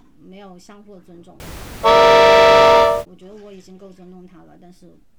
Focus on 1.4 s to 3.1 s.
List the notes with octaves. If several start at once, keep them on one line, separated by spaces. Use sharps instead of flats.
A#4 D5 E5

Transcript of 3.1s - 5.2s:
我觉得我已经够尊重他了，但是